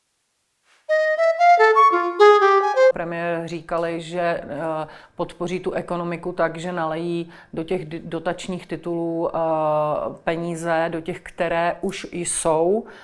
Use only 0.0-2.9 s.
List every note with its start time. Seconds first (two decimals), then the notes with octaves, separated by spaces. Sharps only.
0.89 D#5
1.17 E5
1.39 F5
1.59 A4
1.75 C#6
1.92 F4
2.19 G#4
2.41 G4
2.62 G#5
2.75 C5